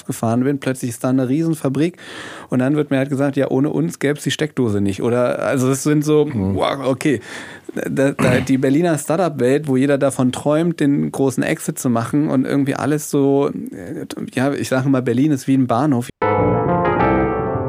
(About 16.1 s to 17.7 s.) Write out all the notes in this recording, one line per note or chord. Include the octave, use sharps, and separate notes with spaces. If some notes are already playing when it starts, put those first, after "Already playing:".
G#2 A4 B4
A#1
A#3
F3
A#2 G#4 A#4
C2 G4 A4
B3
F#3
C3